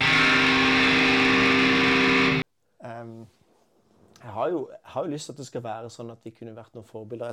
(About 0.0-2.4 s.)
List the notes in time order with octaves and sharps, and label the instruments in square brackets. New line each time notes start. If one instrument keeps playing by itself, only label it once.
[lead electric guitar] C3 D#3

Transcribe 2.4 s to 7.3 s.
Um, jeg har, jo, jeg har, jo, lyst til at det skal være sånn at vi kunne vært noen forbilder.